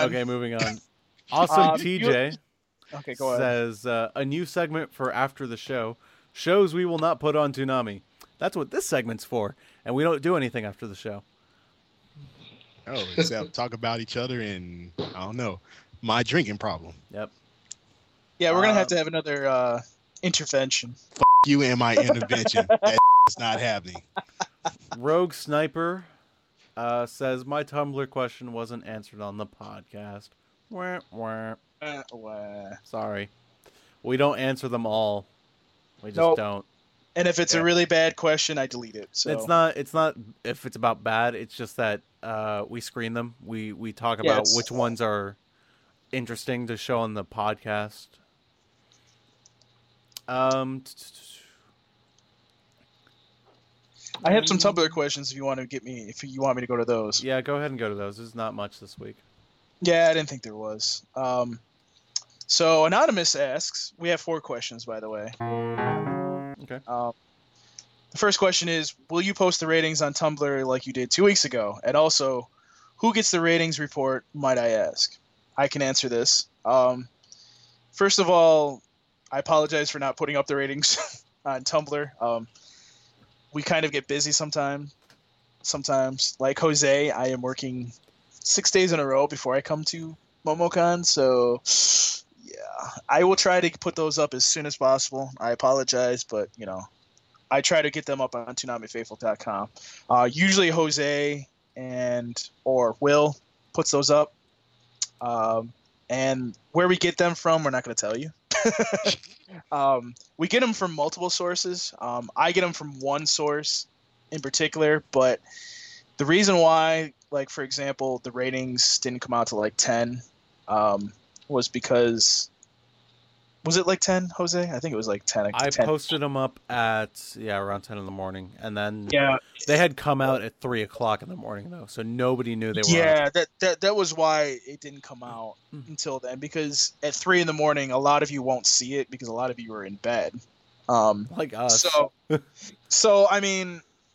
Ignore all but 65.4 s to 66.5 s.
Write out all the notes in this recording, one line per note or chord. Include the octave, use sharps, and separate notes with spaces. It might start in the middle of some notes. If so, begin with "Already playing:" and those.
Already playing: A#2
A#3
B2 G#3
D#3
D#3
C#3 F#3